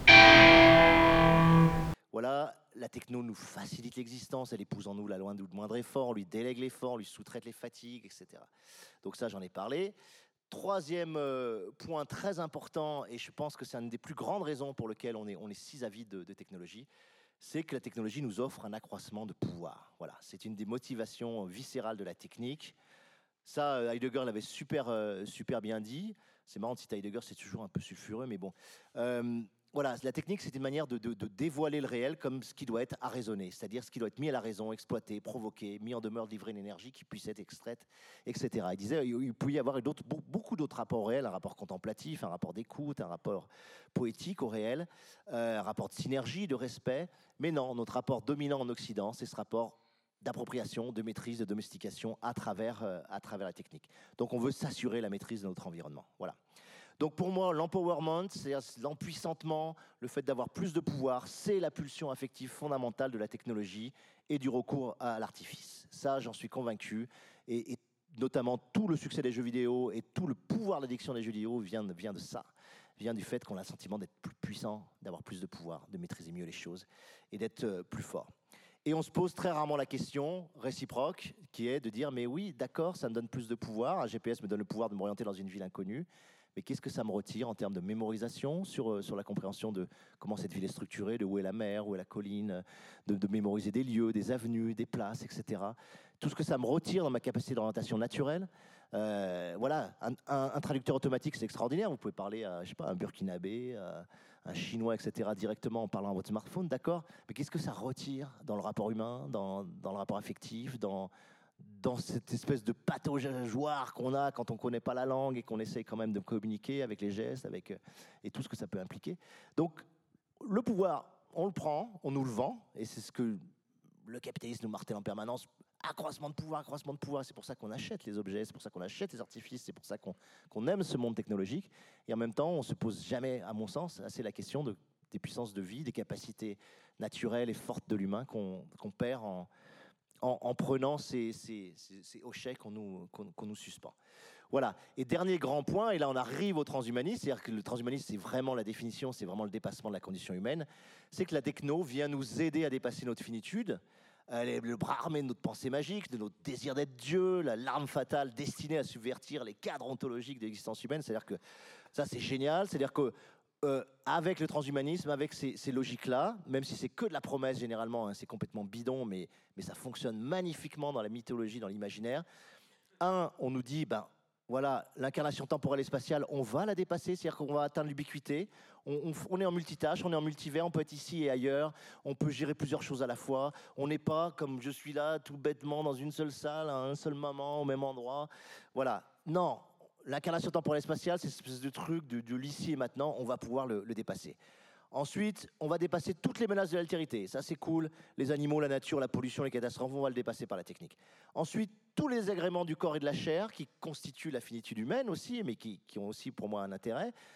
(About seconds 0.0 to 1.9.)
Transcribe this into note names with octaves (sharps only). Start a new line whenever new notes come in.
E3 G5